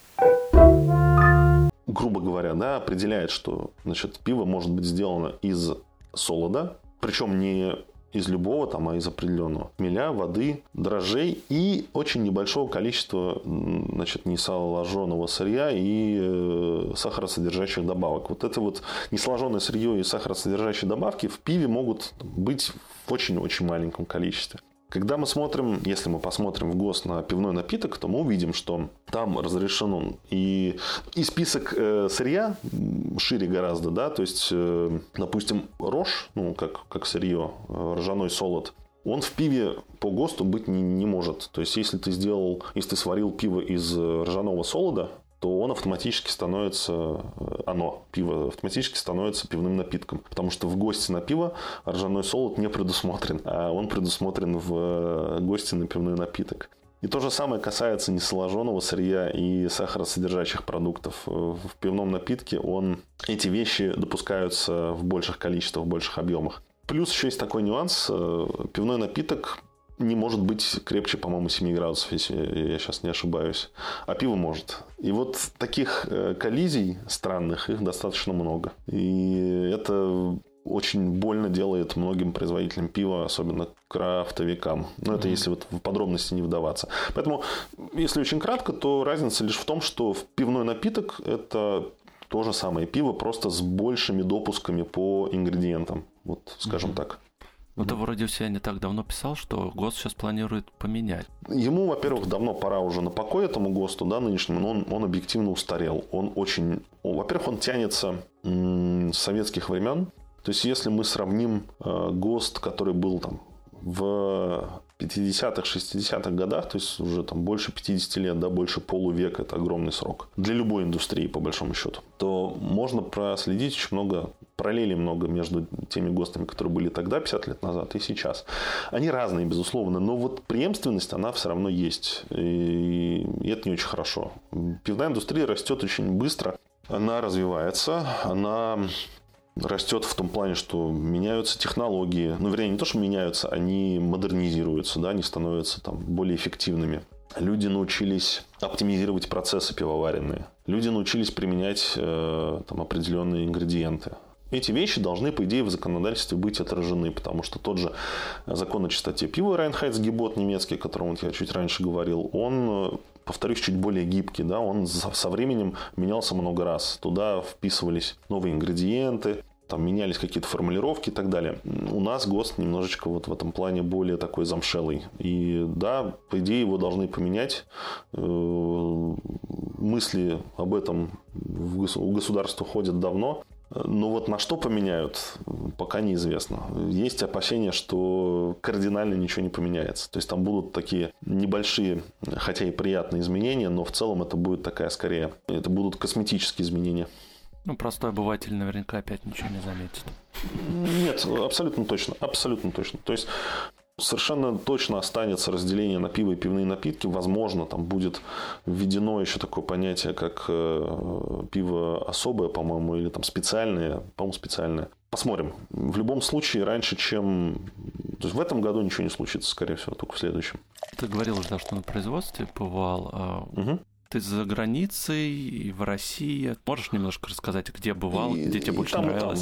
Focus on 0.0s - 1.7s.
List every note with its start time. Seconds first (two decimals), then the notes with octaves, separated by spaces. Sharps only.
0.19 B4 G5
0.53 D2 E4 F#4 E5
0.88 F4
1.18 D#6 A6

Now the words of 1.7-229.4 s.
грубо говоря, да, определяет, что значит, пиво может быть сделано из солода, причем не из любого, там, а из определенного. Меля, воды, дрожжей и очень небольшого количества значит, несоложенного сырья и э, сахаросодержащих добавок. Вот это вот несоложенное сырье и сахаросодержащие добавки в пиве могут быть в очень-очень маленьком количестве. Когда мы смотрим, если мы посмотрим в ГОС на пивной напиток, то мы увидим, что там разрешен и, и список э, сырья шире гораздо, да, то есть, э, допустим, рожь, ну, как, как сырье, э, ржаной солод, он в пиве по ГОСТу быть не, не может. То есть, если ты сделал, если ты сварил пиво из ржаного солода, то он автоматически становится, э, оно, пиво, автоматически становится пивным напитком. Потому что в гости на пиво ржаной солод не предусмотрен, а он предусмотрен в э, гости на пивной напиток. И то же самое касается несоложенного сырья и сахаросодержащих продуктов. В пивном напитке он, эти вещи допускаются в больших количествах, в больших объемах. Плюс еще есть такой нюанс. Э, пивной напиток не может быть крепче, по-моему, 7 градусов, если я сейчас не ошибаюсь. А пиво может. И вот таких э, коллизий странных, их достаточно много. И это очень больно делает многим производителям пива, особенно крафтовикам. Но это если вот в подробности не вдаваться. Поэтому, если очень кратко, то разница лишь в том, что в пивной напиток это то же самое пиво, просто с большими допусками по ингредиентам. Вот, скажем mm-hmm. так. Ну, ты вроде все не так давно писал, что ГОСТ сейчас планирует поменять. Ему, во-первых, давно пора уже на покой этому ГОСТу, да, нынешнему, но он, он объективно устарел. Он очень... Во-первых, он тянется с советских времен. То есть, если мы сравним э, ГОСТ, который был там в 50-х, 60-х годах, то есть уже там больше 50 лет, да, больше полувека, это огромный срок для любой индустрии, по большому счету, то можно проследить очень много, параллелей много между теми ГОСТами, которые были тогда, 50 лет назад, и сейчас. Они разные, безусловно, но вот преемственность, она все равно есть, и это не очень хорошо. Пивная индустрия растет очень быстро, она развивается, она растет в том плане, что меняются технологии. Ну, вернее, не то, что меняются, они модернизируются, да, они становятся там более эффективными. Люди научились оптимизировать процессы пивоваренные. Люди научились применять э, там, определенные ингредиенты. Эти вещи должны, по идее, в законодательстве быть отражены, потому что тот же закон о чистоте пива Райнхайцгебот немецкий, о котором я чуть раньше говорил, он, повторюсь, чуть более гибкий, да, он со временем менялся много раз. Туда вписывались новые ингредиенты, там менялись какие-то формулировки и так далее. У нас ГОСТ немножечко вот в этом плане более такой замшелый. И да, по идее его должны поменять. Э, мысли об этом у государства ходят давно. Ну вот на что поменяют, пока неизвестно. Есть опасения, что кардинально ничего не поменяется. То есть там будут такие небольшие, хотя и приятные изменения, но в целом это будет такая скорее, это будут косметические изменения. Ну, простой обыватель наверняка опять ничего не заметит. Нет, абсолютно точно, абсолютно точно. То есть Совершенно точно останется разделение на пиво и пивные напитки. Возможно, там будет введено еще такое понятие, как э, пиво особое, по-моему, или там специальное. По-моему, специальное. Посмотрим. В любом случае, раньше, чем... То есть в этом году ничего не случится, скорее всего, только в следующем. Ты говорил уже, что на производстве бывал. Угу. Ты за границей и в России. Можешь немножко рассказать, где бывал, и, где тебе больше там, нравилось?